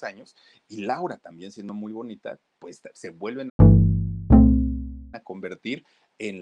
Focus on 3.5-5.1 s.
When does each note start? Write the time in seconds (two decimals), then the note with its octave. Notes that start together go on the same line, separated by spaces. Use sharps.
3.59 G1 G2 E3 A3
4.30 C2 A#2 A3 C4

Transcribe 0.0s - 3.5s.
años, y Laura también siendo muy bonita, pues se vuelven